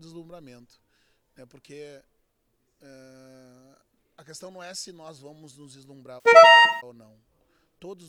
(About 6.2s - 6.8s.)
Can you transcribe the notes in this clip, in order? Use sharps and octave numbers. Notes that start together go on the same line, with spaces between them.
A#4
E5
A#5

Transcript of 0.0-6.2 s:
deslumbramento, né, porque é, a questão não é se nós vamos nos deslumbrar